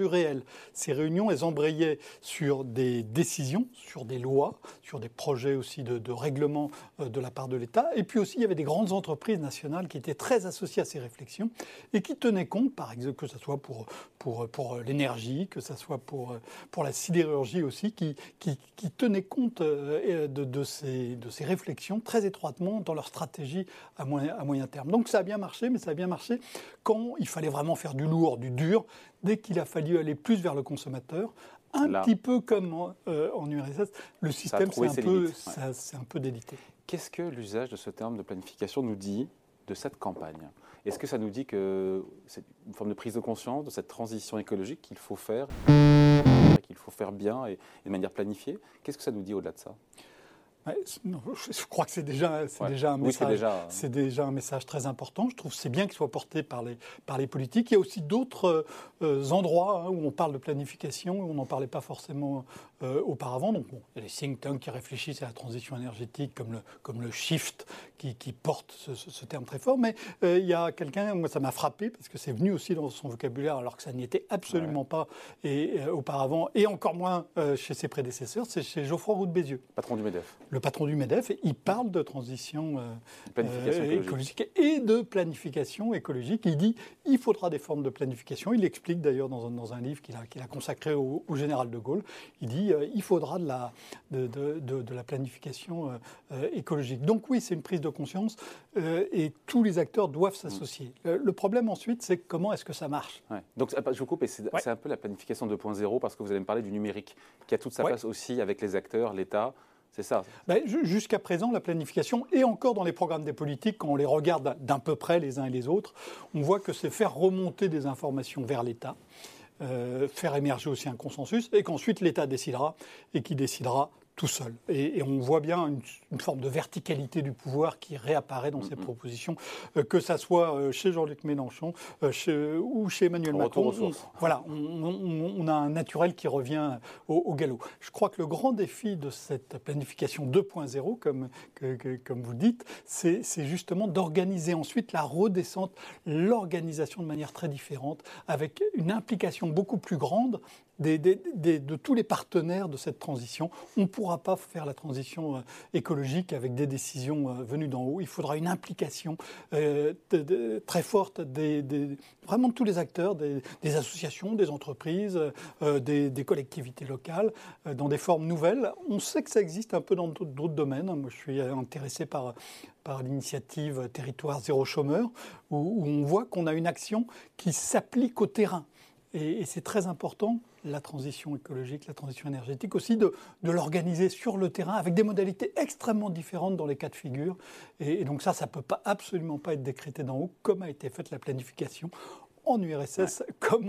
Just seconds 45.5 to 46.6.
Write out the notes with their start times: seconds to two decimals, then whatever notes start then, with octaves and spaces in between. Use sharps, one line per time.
45.68 D3
46.25 F1 C3
46.41 E2 G#2 D3